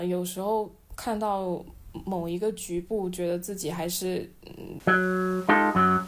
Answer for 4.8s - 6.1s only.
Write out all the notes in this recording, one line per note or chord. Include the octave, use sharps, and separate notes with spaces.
F#3
G#3 D#4 F4 G4 A4
F#2 F#3